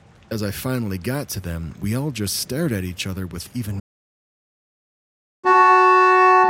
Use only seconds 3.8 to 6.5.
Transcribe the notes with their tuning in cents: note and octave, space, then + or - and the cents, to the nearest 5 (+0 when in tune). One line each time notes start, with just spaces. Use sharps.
F#4 +0 A5 +0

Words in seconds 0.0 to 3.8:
As I finally got to them, we all just stared at each other with even